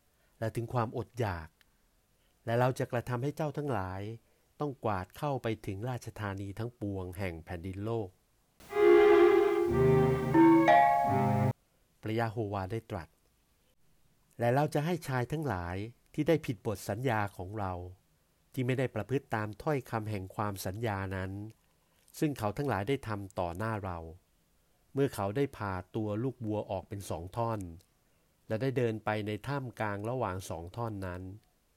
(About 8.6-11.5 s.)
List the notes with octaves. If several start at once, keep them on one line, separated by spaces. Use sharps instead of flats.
F4 G4 G#4
D#2 C3 G4
E4 C#5
D#5 F5 G#5
G#2 C3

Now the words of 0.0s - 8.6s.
และถึงความอดอยากและเราจะกระทำให้เจ้าทั้งหลายต้องกวาดเข้าไปถึงราชธานีทั้งปวงแห่งแผ่นดินโลก